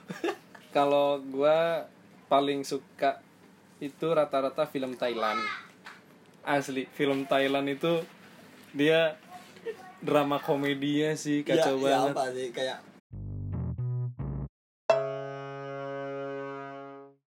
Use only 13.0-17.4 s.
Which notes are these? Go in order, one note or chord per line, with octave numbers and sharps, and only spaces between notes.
G1
E2 B2 F3
B2
B1 C#3
C#3 E5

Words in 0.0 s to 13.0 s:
Kalau gua paling suka itu rata-rata film Thailand. Asli film Thailand itu dia drama komedinya sih kacau ya, ya banget. apa sih? Kayak